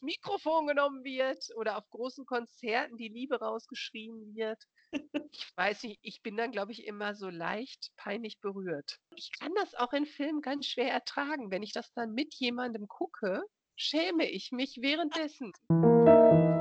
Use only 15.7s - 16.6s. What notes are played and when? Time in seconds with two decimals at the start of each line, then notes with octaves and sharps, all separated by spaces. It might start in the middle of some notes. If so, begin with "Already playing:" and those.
Already playing: E3
15.83 A#3
16.06 D#4 E5
16.31 E3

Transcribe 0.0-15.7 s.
Mikrofon genommen wird oder auf großen Konzerten die Liebe rausgeschrien wird. Ich weiß nicht, ich bin dann, glaube ich, immer so leicht peinlich berührt. Ich kann das auch in Filmen ganz schwer ertragen. Wenn ich das dann mit jemandem gucke, schäme ich mich währenddessen,